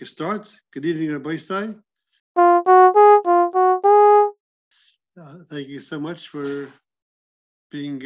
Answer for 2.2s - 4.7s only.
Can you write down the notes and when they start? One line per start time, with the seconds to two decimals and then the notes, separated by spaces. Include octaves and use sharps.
2.37 F4
2.67 F#4
2.95 G#4
3.26 F4
3.54 F#4
3.84 G#4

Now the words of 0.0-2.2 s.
a start. Good evening, Sai.